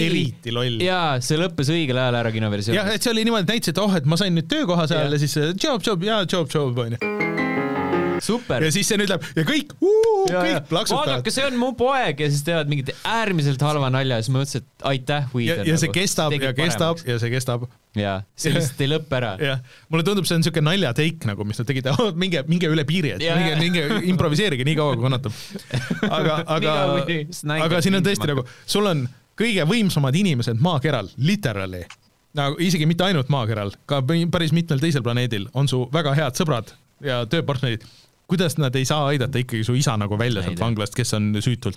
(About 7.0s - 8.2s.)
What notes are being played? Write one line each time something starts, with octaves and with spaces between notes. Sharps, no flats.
G#3 D7
E3 C7
C4 B6
C#3
F#2
F3